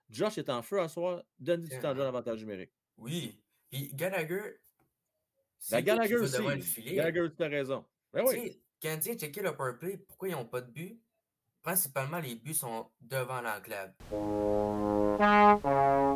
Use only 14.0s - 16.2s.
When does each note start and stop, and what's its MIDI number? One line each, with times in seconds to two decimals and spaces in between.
14.11 15.13 44
15.19 15.52 56
15.64 16.13 49